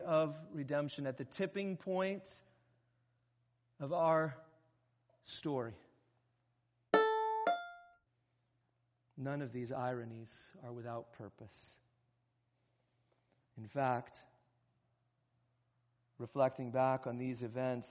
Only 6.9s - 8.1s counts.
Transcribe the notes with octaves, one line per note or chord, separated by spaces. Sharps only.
A4
F5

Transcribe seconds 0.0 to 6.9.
of redemption, at the tipping point of our story,